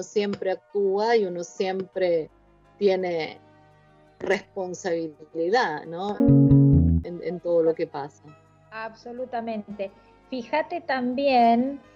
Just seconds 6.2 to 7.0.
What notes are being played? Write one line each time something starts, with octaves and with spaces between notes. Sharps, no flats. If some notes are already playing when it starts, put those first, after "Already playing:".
Already playing: A#3 C#4
C#3
C#3
E2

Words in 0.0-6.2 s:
siempre actúa y uno siempre tiene responsabilidad ¿no?